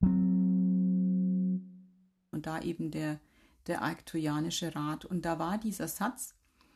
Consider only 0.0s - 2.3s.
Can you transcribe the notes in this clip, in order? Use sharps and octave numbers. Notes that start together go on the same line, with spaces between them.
F#3 C4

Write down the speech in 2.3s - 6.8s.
Und da eben der, der Arcturianische Rat. Und da war dieser Satz,